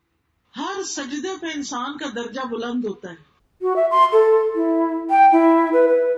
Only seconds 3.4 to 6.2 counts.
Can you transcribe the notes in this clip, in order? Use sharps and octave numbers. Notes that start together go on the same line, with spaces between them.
F#4
E5
C6
A4
E4
G5
E4
B4
B4